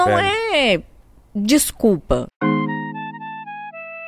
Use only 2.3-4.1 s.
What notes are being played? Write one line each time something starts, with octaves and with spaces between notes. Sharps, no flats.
D#3 G#3 B3 D#4 G#4 C6
A#5
A5
A#5
A5
G#5
E5